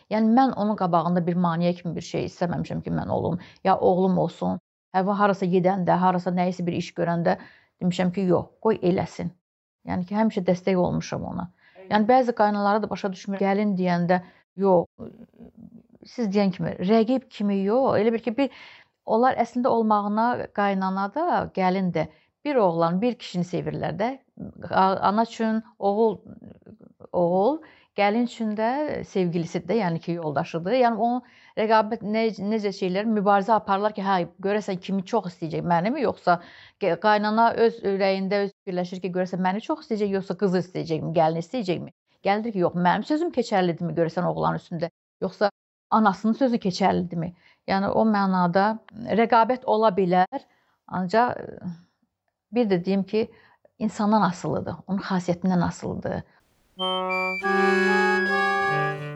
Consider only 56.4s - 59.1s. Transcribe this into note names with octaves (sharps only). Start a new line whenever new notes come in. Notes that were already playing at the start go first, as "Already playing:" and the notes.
F#3 G7
D7
G3 F#4 G4 G#6
G#4
G4 C#5
D3